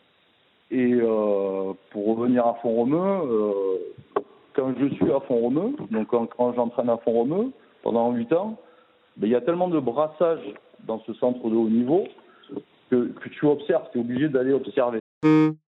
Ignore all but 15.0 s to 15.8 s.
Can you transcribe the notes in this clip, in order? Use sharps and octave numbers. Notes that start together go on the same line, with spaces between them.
D#3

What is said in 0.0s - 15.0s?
et euh, pour revenir à Font-Romeu, euh, quand je suis à Font-Romeu, donc quand, quand j'entraîne à Font-Romeu pendant 8 ans, ben, il y a tellement de brassage dans ce centre de haut niveau que, que tu observes, tu es obligé d'aller observer.